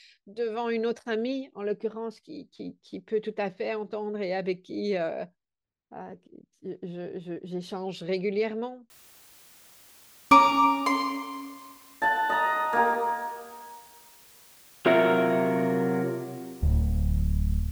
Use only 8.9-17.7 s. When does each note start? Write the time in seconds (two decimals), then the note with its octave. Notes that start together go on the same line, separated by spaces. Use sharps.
10.31 C#4 A#5 D6
10.86 C6
12.02 F#5 A5
12.30 D#5 A#5
12.73 A#3 G4
14.86 C3 F#3 F4 A#4 E5
16.63 D1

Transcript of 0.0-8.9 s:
devant une autre amie, en l'occurrence, qui, qui, qui, peut tout à fait entendre et avec qui euh, euh, j'échange régulièrement.